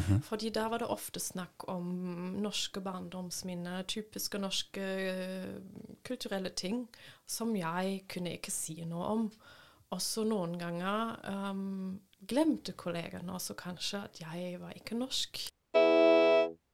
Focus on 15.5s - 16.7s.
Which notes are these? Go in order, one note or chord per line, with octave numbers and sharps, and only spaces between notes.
E2 E4